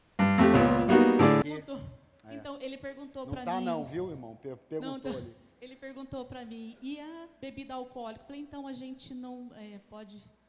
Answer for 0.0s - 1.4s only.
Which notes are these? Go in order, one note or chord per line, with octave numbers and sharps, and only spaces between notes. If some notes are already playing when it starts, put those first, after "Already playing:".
G2
F2 A3 G4
C#2 A#2 B3 C#4
G3 A#3 B3 D#4 F#4
A2 D3 G#4 D5